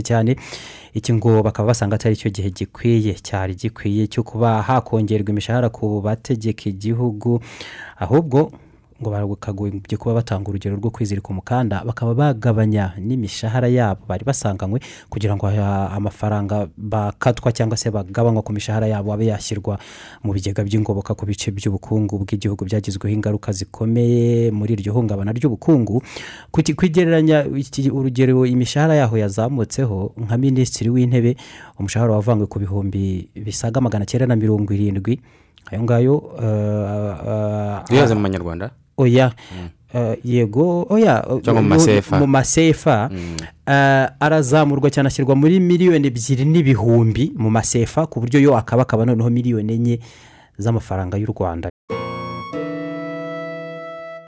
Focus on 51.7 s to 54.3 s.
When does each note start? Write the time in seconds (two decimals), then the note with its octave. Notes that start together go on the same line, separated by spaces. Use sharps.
51.90 F2 A#2 A#4 C#6
52.53 D3 E3 A#4 E5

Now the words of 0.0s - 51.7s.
cyane. Iki ngo bakaba basanga atari cyo gihe gikwiye cyari gikwiye cyo kuba hakongerwa imishahara ku bategeka igihugu ahubwo ngo bakagombye kuba batanga urugero rwo kwizirika umukanda bakaba bagabanya n'imishahara yabo. Bari basanganywe kugira ngo amafaranga bakatwa cyangwa se bagabanywa ku mishahara yabo abe yashyirwa mu bigega by'ingoboka ku bice by'ubukungu bw'igihugu. Byagizweho ingaruka zikomeye muri iryo hungabana ry'ubukungu. Kwigereranya urugero imishahara yaho yazamutseho nka minisitiri w'intebe umushahara wavanywe ku bihumbi bisaga magana cyenda na mirongo irindwi. Ayo ngayo duheze mu manyarwanda oya. Yego. Oya. Mu masefa. mu masefa. Arazamurwa cyane ashyirwa muri miliyoni ebyiri n'ibihumbi mu masefa ku buryo yo akaba akaba noneho miliyoni enye z'amafaranga y'u rwanda.